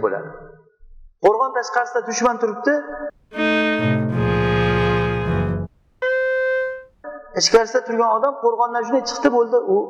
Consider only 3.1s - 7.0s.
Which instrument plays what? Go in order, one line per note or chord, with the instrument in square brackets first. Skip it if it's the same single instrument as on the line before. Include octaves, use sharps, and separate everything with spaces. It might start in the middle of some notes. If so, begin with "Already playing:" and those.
[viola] A3 D#4
[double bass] A2 C3
[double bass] C#2 A#2 [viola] F3 G#4
[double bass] F#1 E3
[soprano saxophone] C5